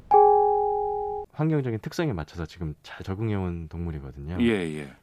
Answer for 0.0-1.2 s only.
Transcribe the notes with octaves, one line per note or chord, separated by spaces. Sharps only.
G#4 G5 G#5